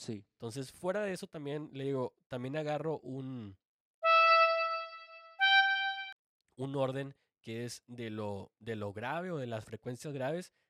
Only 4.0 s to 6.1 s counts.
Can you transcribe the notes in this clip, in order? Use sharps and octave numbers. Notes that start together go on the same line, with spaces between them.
E5
G5